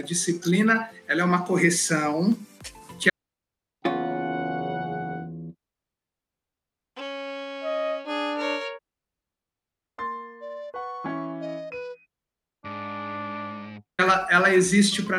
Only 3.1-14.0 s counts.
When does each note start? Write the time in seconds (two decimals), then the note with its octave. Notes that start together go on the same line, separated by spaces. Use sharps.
3.85 F#1 E2 C#3 C#4 F4 F#5
6.96 C#4
7.64 D#5
8.07 D4 G#4
8.38 A#4 C#5
9.98 A#3 C6 A6
10.41 D5
10.74 B4 F#5 C#6
11.04 E3 C#4 E4
11.41 D#5
11.72 B4 D#7
12.65 G#2 D4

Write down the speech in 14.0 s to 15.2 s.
ela, ela existe para